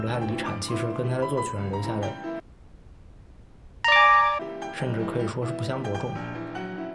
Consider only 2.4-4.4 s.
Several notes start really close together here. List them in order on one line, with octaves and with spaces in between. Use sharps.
A#5 D5 D6 G#5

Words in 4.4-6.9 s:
甚至可以说是不相伯仲。